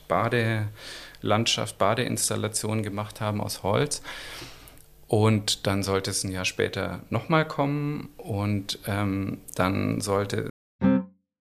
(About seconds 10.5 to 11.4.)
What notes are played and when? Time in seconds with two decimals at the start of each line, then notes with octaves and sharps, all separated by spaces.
10.81 C3 G3 C4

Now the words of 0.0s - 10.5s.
Badelandschaft, Badeinstallation gemacht haben aus Holz. Und dann sollte es ein Jahr später nochmal kommen und ähm, dann sollte,